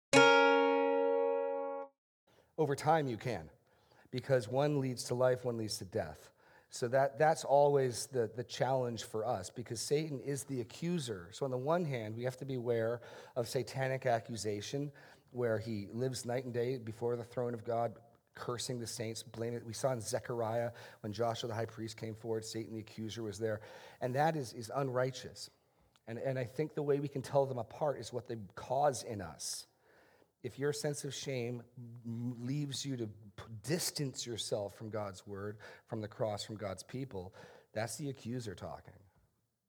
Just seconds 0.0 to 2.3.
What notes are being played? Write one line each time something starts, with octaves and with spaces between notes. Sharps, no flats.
C#4 A#4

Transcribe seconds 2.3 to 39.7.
over time you can, because one leads to life, one leads to death. So that, that's always the, the challenge for us because Satan is the accuser. So, on the one hand, we have to be aware of satanic accusation where he lives night and day before the throne of God, cursing the saints, blaming. We saw in Zechariah when Joshua the high priest came forward, Satan the accuser was there. And that is, is unrighteous. And, and I think the way we can tell them apart is what they cause in us if your sense of shame leaves you to distance yourself from God's word, from the cross, from God's people, that's the accuser talking.